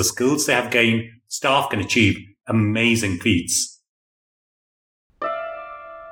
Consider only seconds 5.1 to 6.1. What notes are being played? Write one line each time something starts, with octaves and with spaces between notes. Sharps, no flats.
D5 E5 F5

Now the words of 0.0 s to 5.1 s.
the skills they have gained, staff can achieve amazing feats.